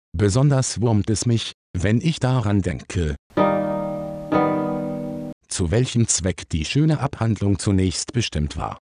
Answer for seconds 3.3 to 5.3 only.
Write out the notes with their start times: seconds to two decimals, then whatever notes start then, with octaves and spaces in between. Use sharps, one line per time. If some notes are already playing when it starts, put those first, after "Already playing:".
3.37 D#3 G3 A#3 D#4
4.32 D#3 G3 B3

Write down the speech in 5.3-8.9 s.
zu welchem Zweck die schöne Abhandlung zunächst bestimmt war.